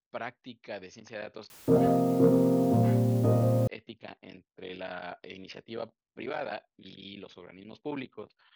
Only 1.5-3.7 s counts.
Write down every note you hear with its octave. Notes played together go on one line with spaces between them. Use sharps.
C3 F3 A#3 D#5
F5
D#5
C3 F3 A#3
A#2 G3 C4
A#2 G3 C4 D#5
C5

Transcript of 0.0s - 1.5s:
práctica de ciencia de datos